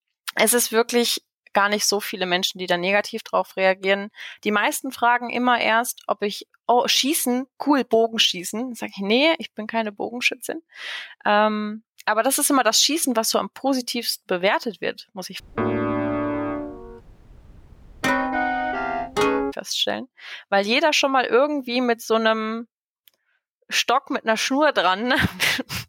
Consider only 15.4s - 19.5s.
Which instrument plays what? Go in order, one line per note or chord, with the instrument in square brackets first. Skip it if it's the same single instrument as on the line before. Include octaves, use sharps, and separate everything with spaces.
[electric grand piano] A2 [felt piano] A#3 F#4 [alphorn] D4
[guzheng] C4 B4 [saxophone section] D#4 C#5
[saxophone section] D#4 F#5
E2 G4 F5
[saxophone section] A3 D#4 B4 [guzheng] C#4 G#4